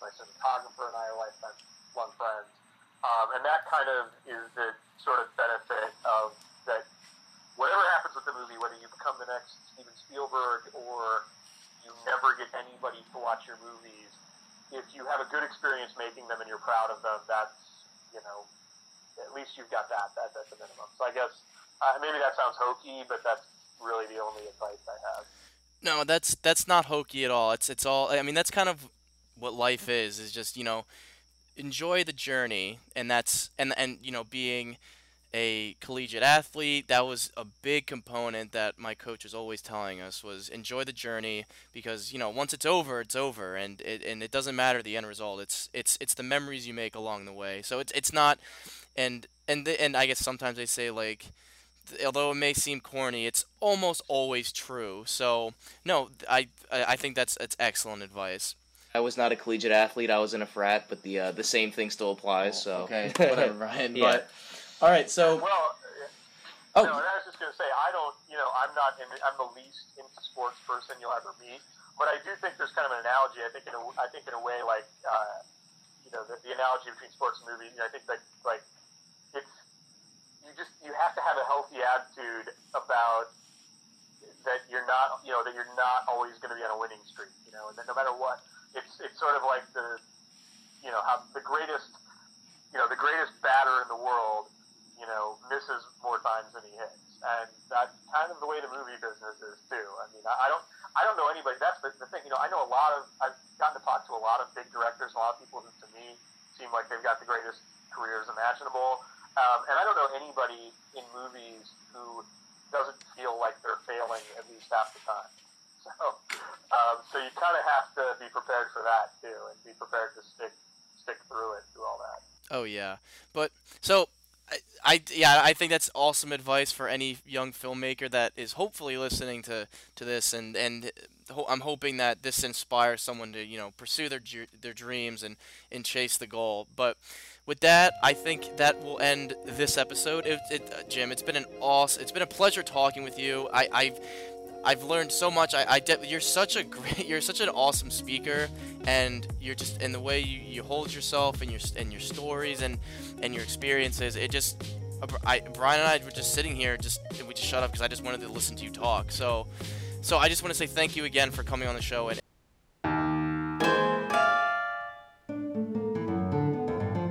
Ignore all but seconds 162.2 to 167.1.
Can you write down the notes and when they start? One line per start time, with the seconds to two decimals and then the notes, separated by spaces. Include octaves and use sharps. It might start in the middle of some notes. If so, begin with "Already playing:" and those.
162.84 D#2
163.60 E3 G#3 A#3 C5 G#5
164.10 D5 E5 F5 G#5
165.29 D4
165.55 A3
165.75 A#3
165.95 E3
166.08 F#2
166.32 D3
166.53 B3
166.68 D#2
166.80 G2
166.95 F3